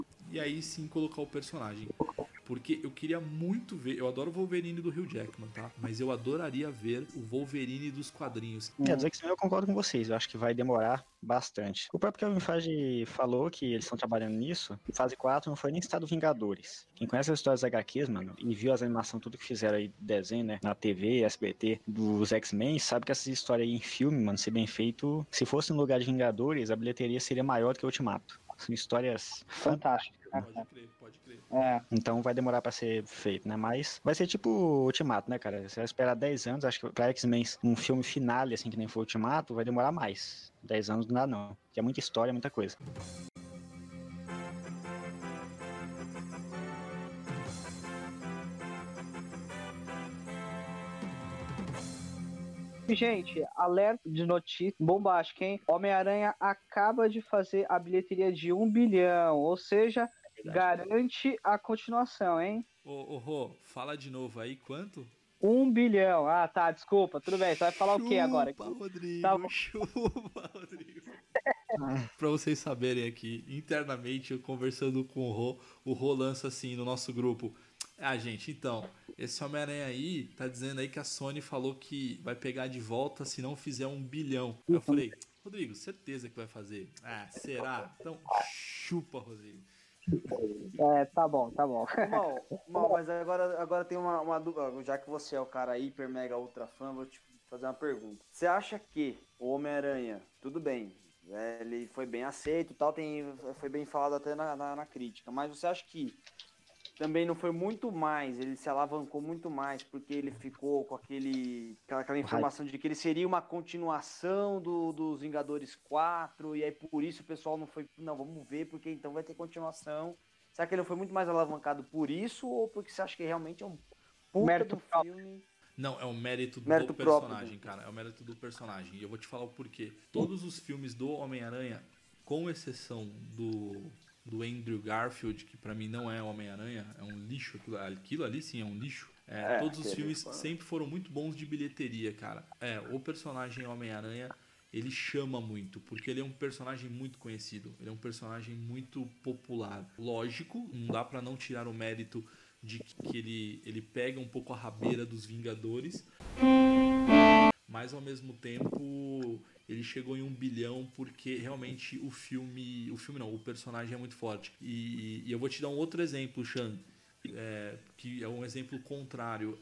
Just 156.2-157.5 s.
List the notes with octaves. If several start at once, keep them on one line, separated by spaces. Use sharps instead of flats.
C4
A3 D4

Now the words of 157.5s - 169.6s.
mas ao mesmo tempo ele chegou em um bilhão porque realmente o filme. O filme não, o personagem é muito forte. E, e eu vou te dar um outro exemplo, Sean. é, que é um exemplo contrário.